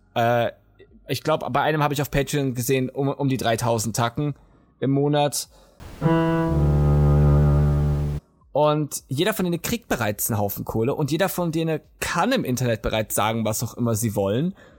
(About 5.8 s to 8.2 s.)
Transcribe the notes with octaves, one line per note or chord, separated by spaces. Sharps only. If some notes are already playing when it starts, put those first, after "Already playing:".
E3
D2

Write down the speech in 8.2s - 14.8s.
Und jeder von denen kriegt bereits einen Haufen Kohle und jeder von denen kann im Internet bereits sagen, was auch immer sie wollen.